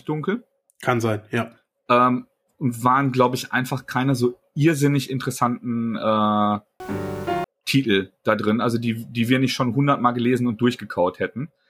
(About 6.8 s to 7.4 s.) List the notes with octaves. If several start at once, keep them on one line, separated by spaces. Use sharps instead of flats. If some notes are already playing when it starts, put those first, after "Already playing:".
Already playing: F#4 F#5
G2 D3 F#3
D#3 F#3 F4 F5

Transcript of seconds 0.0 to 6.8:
dunkel. Kann sein, ja. Ähm, und waren, glaube ich, einfach keine so irrsinnig interessanten äh,